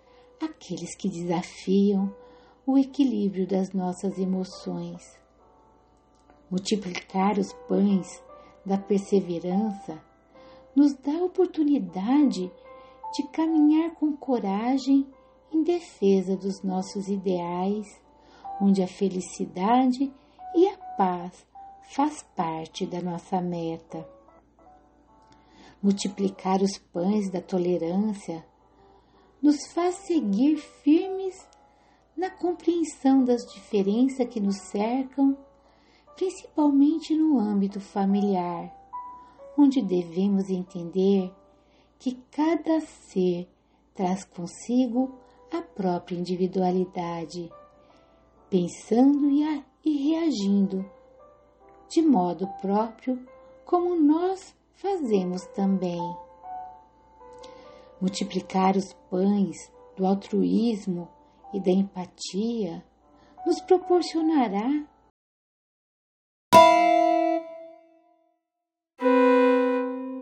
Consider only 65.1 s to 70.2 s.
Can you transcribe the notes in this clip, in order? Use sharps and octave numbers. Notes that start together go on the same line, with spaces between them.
E4 E5 F5 B5
C4 B4